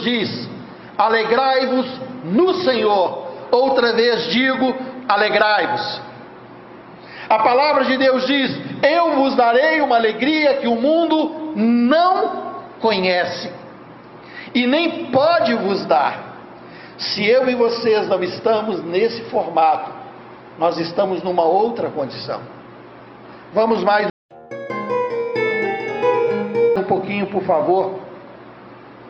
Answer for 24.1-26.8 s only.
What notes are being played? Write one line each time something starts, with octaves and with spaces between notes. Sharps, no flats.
D#2
C#5
D#3 G#3 C5
B4
D#2 A#4
A4
D#3 G#3
G4
A4
D#2 G#4
B4
A#4
D#3 G#3
A#4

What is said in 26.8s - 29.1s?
um pouquinho, por favor.